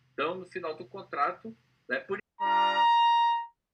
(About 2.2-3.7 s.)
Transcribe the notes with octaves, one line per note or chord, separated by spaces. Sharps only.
G3 D4 F4 A#5